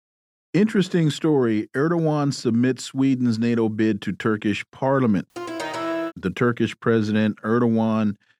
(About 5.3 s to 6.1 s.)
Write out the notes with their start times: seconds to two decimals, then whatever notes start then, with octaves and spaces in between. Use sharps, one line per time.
5.36 F4
5.48 E4
5.60 D#3 D#4
5.74 E3 E4